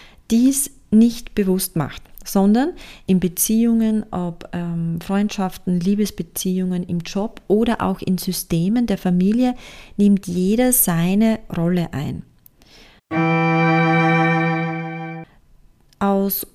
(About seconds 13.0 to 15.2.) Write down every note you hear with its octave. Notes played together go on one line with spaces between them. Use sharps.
E3 G5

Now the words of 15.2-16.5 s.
Aus